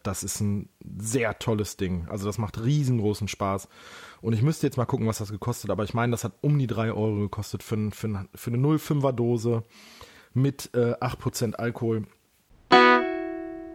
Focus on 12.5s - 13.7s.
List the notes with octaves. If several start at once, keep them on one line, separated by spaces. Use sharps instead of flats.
B3 E4 F#4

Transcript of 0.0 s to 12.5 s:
Das ist ein sehr tolles Ding. Also das macht riesengroßen Spaß. Und ich müsste jetzt mal gucken, was das gekostet, aber ich meine, das hat um die drei Euro gekostet für, für, für eine 0,5er Dose mit äh, 8% Alkohol.